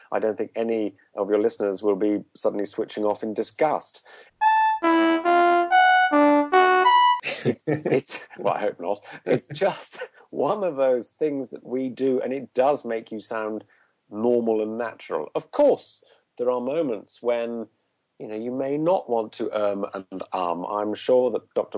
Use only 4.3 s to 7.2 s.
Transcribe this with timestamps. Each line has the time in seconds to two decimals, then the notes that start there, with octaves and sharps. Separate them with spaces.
4.41 A5
4.83 E4
5.25 F4
5.71 F#5
6.12 D4
6.53 F#4
6.85 B5